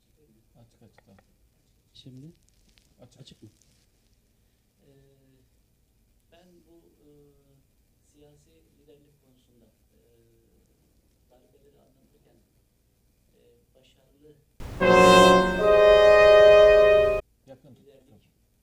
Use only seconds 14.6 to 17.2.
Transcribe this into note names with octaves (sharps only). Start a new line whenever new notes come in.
A#1 F#2 F#3 C5
G4 G#4 C5 D5 D#5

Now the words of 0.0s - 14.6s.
Açık açık tamam. şimdi Açık. açık mı? Ee, ben bu e, siyasi liderlik konusunda e, darbeleri anlatırken e, başarılı